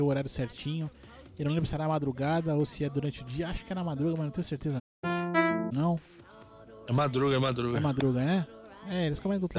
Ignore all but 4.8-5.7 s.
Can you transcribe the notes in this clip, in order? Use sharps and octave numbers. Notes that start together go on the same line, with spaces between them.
F3 F4
E4
A3